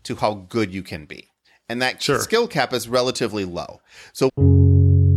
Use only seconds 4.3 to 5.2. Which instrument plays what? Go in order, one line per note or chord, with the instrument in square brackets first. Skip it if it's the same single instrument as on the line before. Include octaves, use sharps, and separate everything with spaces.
[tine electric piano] F#2 C#3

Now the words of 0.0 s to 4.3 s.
to how good you can be. And that Sure. skill cap is relatively low. So